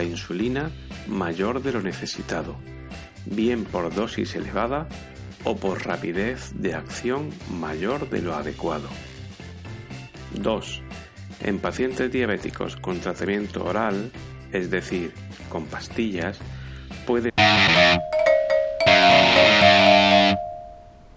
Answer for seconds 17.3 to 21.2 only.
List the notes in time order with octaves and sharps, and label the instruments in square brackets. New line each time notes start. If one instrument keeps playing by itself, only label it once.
[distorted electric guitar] G#2 [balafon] E5 F#5
[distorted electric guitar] G2
E2
[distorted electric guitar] F2 [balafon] D#5 F5
[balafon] D#5
E5
C#5 D#5
C#5 D#5
E5
[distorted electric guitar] F#2 [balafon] D#5 F5
[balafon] F5
[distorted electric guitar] B2 [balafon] D5 E5
[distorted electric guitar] A#2
[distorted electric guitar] A2 [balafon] C#5 D#5
[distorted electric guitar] G#2
[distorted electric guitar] G2 [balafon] D#5 F5
[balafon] E5
D#5 F5
D#5 F5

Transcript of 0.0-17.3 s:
insulina mayor de lo necesitado, bien por dosis elevada o por rapidez de acción mayor de lo adecuado. 2. En pacientes diabéticos con tratamiento oral, es decir, con pastillas, puede